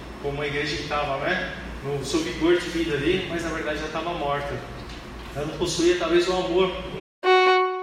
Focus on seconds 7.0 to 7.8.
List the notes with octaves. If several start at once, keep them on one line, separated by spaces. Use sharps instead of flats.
F#4